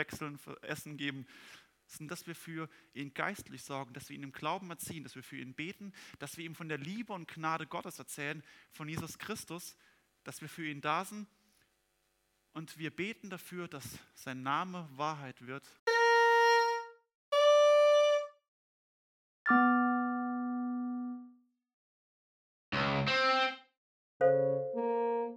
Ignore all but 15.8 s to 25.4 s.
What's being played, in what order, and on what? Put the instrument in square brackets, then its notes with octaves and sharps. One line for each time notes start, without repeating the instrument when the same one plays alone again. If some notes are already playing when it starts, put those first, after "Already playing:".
[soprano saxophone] A#4
D5
[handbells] B3 D6 F6 A6
[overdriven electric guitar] C#2
C4
[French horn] C#3 [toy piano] A4 C5 F5
[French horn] A#3